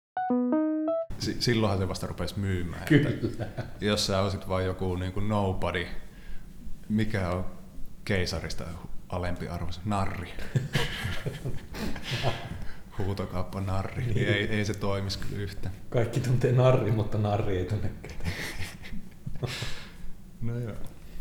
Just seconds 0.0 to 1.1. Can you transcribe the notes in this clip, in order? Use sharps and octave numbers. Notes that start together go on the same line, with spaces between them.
F#5
B3
D#4
E5